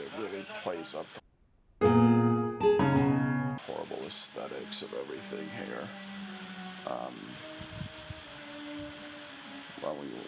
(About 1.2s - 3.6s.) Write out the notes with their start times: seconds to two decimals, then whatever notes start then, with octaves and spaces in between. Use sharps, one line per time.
1.81 A#2 B3 G#4
2.60 G#4 A5
2.79 C#3 C#4 D#4
2.96 B2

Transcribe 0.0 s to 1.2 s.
it really plays up the